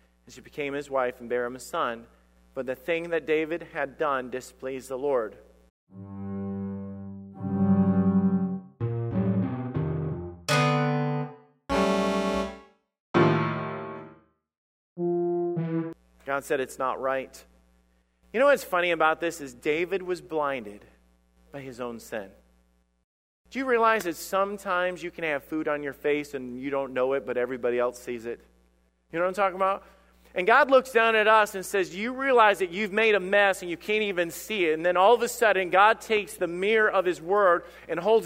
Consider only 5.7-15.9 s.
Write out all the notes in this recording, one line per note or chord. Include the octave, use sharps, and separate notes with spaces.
G2
G2 C#3 F#3 G3
A#2
F#2 A2 F#3 G3
B2 C4
F2 C3 D#3
F2
D3 B3 C4
B1 G3 A3 C#4
D#2 A2 F3
F3
E3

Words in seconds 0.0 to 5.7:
and she became his wife and bare him a son. But the thing that David had done displeased the Lord.